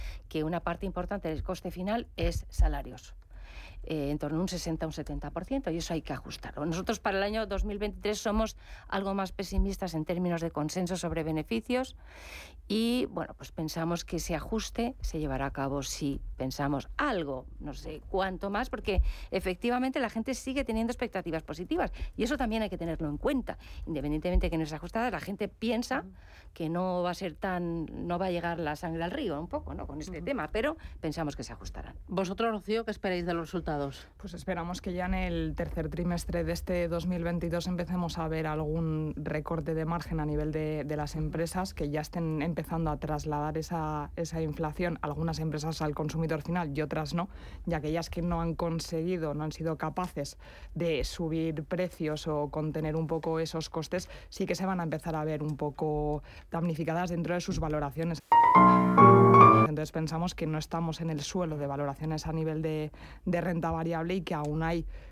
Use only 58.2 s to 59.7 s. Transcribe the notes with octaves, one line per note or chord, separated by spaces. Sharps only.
A#5
B5
B1 C6
A#2 G3 C#6
C#6
A2 D6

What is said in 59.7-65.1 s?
Entonces pensamos que no estamos en el suelo de valoraciones a nivel de, de renta variable y que aún hay